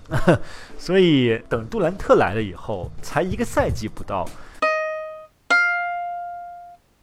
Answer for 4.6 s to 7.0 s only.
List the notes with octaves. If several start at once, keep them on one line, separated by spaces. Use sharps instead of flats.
D#5
F5